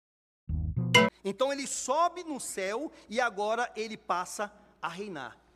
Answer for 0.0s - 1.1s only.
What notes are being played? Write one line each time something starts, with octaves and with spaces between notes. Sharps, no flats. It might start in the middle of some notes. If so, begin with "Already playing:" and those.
G1 D#2
B2 F3
F#3 A3 B4 B5 C7 F#7